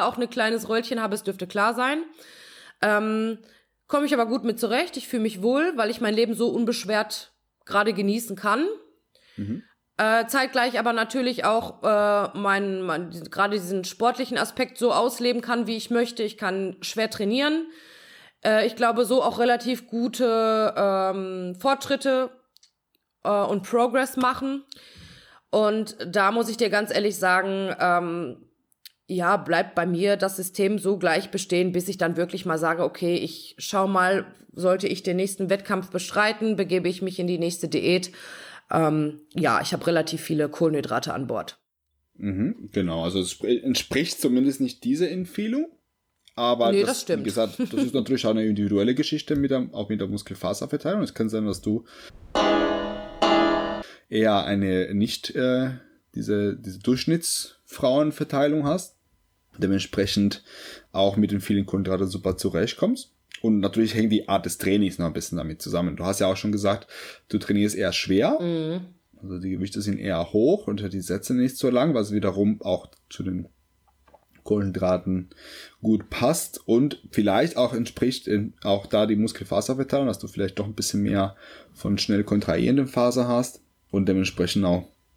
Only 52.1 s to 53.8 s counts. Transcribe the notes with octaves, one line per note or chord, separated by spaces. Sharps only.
E3 G#3 D4
E3 G#3 D4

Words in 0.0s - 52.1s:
auch ein kleines Röllchen habe, es dürfte klar sein. Ähm, Komme ich aber gut mit zurecht. Ich fühle mich wohl, weil ich mein Leben so unbeschwert gerade genießen kann. Mhm. Äh, zeitgleich aber natürlich auch äh, mein, mein gerade diesen sportlichen Aspekt so ausleben kann, wie ich möchte. Ich kann schwer trainieren. Äh, ich glaube, so auch relativ gute ähm, Fortschritte äh, und Progress machen. Und da muss ich dir ganz ehrlich sagen, ähm, ja, bleibt bei mir das System so gleich bestehen, bis ich dann wirklich mal sage, okay, ich schau mal, sollte ich den nächsten Wettkampf bestreiten, begebe ich mich in die nächste Diät ähm, ja, ich habe relativ viele Kohlenhydrate an Bord. Mhm, genau, also es entspricht zumindest nicht dieser Empfehlung. Aber nee, das, das wie gesagt, das ist natürlich auch eine individuelle Geschichte mit der, auch mit der Muskelfaserverteilung. Es kann sein, dass du